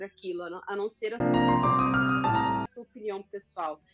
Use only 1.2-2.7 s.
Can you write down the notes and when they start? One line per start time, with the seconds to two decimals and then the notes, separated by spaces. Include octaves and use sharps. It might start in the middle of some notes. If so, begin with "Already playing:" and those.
Already playing: C3 F3 A#3 D4
1.34 A#5
1.48 C6
1.63 C3 G3 C4 D6
1.79 D#6
1.94 F6
2.09 D#6
2.24 A2 G3 C4 A5
2.35 A#5